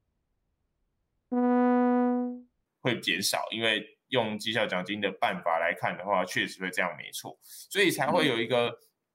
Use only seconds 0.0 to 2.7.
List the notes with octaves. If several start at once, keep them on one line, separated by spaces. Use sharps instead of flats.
B3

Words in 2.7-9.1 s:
会减少，因为用绩效奖金的办法来看的话，确实会这样没错，所以才会有一个。